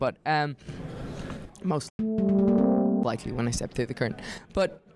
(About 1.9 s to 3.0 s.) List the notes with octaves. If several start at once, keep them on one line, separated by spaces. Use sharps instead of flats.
A3
G3
G3
A3
A#3
C4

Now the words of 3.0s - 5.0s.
likely when I step through the curtain. But